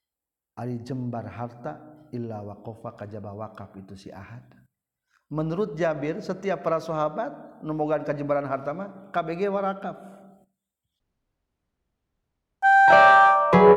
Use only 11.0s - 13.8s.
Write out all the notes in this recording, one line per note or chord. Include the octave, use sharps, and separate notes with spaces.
G5
D5 E5 A#5
F#3 G#4 B4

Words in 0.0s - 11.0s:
ari jembar harta illa waqafa kajaba wakaf itu si ahad. Menurut Jabir setiap para sahabat nemogan kajembaran harta mah KBG warakaf.